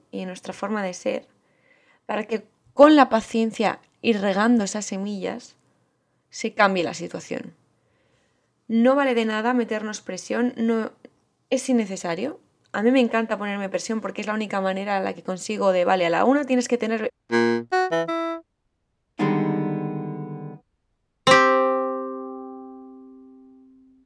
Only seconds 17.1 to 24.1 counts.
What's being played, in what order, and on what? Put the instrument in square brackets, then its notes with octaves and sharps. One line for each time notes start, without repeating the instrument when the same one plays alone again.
[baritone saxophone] A#2
F#4
E3
E4
[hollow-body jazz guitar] D3 D#3 G3 G#3 B3 D#4
[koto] C4 G4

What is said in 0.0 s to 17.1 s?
y en nuestra forma de ser para que con la paciencia ir regando esas semillas se cambie la situación. No vale de nada meternos presión, no es innecesario. A mí me encanta ponerme presión porque es la única manera en la que consigo de, vale, a la una tienes que tener